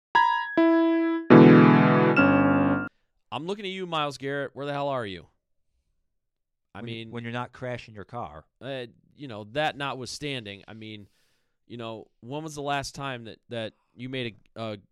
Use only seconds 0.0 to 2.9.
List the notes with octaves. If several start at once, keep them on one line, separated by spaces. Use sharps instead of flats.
A#5 B5 G#6
E4
B2 D3 E3 G#3
G1 C#4 F6 E7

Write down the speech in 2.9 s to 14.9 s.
I'm looking at you, Myles Garrett. Where the hell are you? I When you- mean, when you're not crashing your car, uh, you know that notwithstanding, I mean, you know, when was the last time that that you made a